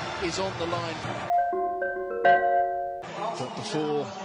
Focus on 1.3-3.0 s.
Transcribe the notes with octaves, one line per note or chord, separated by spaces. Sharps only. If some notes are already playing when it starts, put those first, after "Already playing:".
Already playing: F5
C#5
F#4
F#4
C#5
F#4
A#4
F#4 C#5 F5